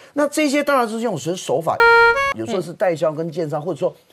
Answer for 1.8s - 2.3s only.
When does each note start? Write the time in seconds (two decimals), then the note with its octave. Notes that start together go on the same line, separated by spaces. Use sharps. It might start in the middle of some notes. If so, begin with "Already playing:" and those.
Already playing: A#4
2.15 C#5